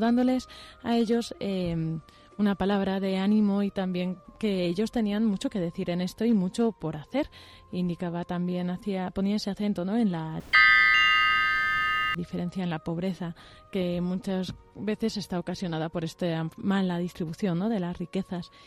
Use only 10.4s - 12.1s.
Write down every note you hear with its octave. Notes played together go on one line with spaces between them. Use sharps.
D#6 G6 A6 B6 C7 G7
F7